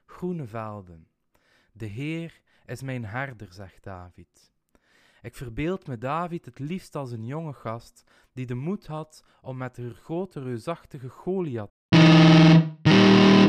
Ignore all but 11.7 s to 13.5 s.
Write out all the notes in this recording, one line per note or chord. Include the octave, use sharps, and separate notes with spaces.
E3 D#4
D#3 G3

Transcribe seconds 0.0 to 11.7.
groene velden. De Heer is mijn herder, zegt David. Ik verbeeld me David het liefst als een jonge gast die de moed had om met de grote reusachtige Goliath